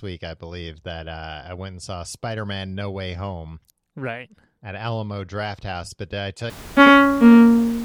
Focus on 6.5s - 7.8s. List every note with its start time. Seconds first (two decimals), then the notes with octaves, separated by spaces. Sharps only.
6.77 C#4
7.21 A#3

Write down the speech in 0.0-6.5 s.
week, I believe that uh, I went and saw Spider-Man: No Way Home Right. at Alamo Drafthouse. But did I tell